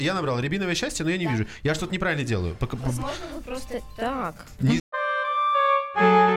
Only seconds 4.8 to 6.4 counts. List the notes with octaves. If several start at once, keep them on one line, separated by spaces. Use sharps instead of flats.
C5 D5
D6
C#5
F#3 G#4 A4 G#5